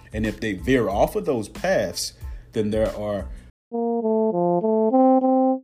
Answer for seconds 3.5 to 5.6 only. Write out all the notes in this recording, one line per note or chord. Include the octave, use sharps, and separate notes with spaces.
A#3
A3
F3
A3
C4
C4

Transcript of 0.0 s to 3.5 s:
And if they veer off of those paths, then there are